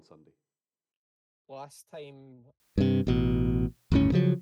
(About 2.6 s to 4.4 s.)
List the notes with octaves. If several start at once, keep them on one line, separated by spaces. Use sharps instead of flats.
G2 C3
A1 B2
G1 D#2 A2 C#4
C#3 F3 F#3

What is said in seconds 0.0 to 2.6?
Sunday? Last time